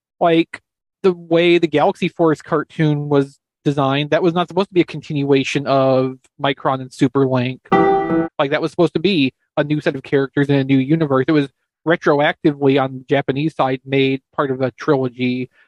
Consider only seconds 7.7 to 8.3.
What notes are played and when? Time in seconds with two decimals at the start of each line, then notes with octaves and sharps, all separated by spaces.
7.72 E3 G4
8.09 E3